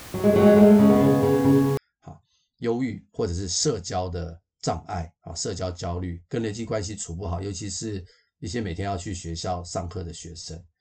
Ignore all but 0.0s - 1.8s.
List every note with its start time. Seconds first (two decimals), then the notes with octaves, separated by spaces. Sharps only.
0.14 F#3
0.24 G#3
0.33 F#3 A3
0.42 G#3
0.56 G#3 A3
0.79 C#3
0.89 B3
1.01 C#3
1.23 C#3
1.44 C#3